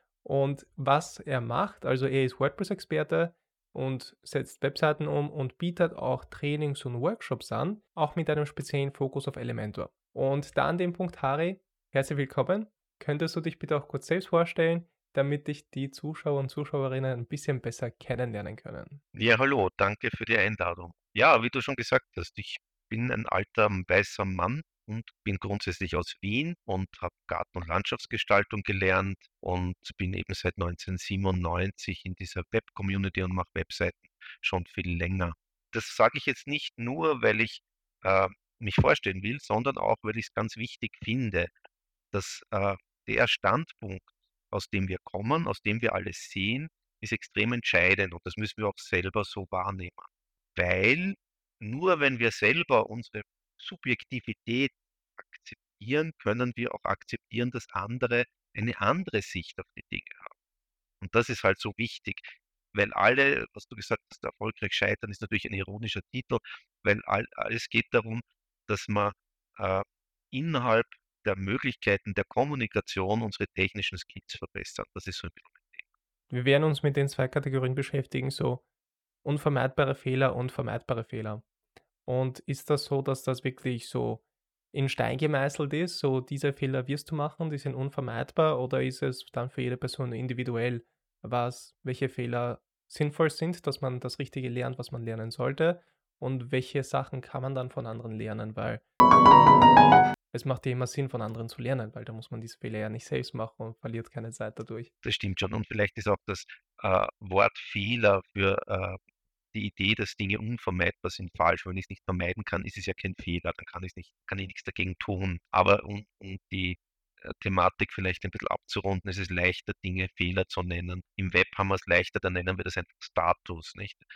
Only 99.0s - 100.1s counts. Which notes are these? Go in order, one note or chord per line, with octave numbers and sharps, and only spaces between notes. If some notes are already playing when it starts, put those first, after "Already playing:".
Already playing: B5 C#6
C#6
B5
A#5
B5
A#5
G#5
F#5